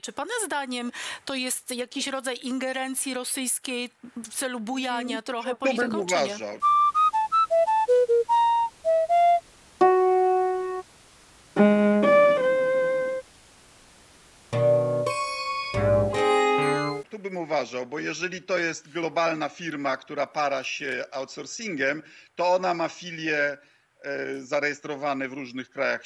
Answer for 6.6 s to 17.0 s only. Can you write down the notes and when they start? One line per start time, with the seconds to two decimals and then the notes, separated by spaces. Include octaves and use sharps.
6.62 D6
6.95 D#6
7.13 A5
7.32 E6
7.51 E5
7.67 A5
7.88 B4
8.09 A#4
8.29 A#5
8.85 E5
9.09 F5
9.81 F#4
11.56 G#3
12.03 D5
12.41 C5
14.53 B2 D#3 D4
15.06 C5 C#6 D#7
15.74 A#1 G#2 G3
16.14 C4 D#4 G#4 C5 A#6
16.58 D3 C7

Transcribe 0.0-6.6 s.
Czy pana zdaniem to jest jakiś rodzaj ingerencji rosyjskiej w celu bujania trochę tu bym polityką, nie? uważał,